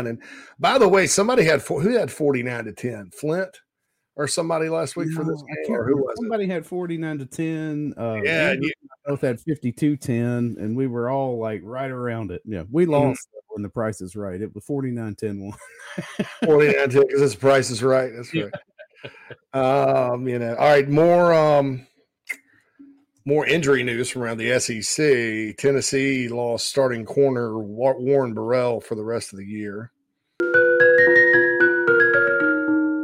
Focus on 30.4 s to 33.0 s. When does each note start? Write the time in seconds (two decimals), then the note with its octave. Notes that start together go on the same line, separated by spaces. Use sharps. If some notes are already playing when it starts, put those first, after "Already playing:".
Already playing: F4 B4 F6
30.54 B4 F#6
30.80 B4 G#6
30.98 A#6
31.07 F4
31.16 A#6
31.33 F4 G#6
31.60 F4 F#6
31.87 A#4 F6
32.00 G#6
32.14 C#5 F6
32.27 F6
32.40 D#4 F6
32.68 D#4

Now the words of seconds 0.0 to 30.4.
And by the way, somebody had four, who had 49 to 10? Flint or somebody last week for this game? Or who was it? Somebody had 49 to 10. Uh, Yeah, you- both had 52 10, and we were all like right around it. Yeah, we Mm-hmm. lost when the price is right. It was 49 10 1. 49 10 because this price is right. That's right. Um, you know, all right, more um more injury news from around the SEC. Tennessee lost starting corner Warren Burrell for the rest of the year.